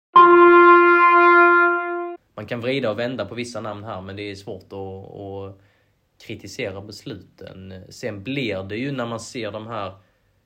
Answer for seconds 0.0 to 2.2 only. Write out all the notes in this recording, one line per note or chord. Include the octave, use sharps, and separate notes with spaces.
F4 C6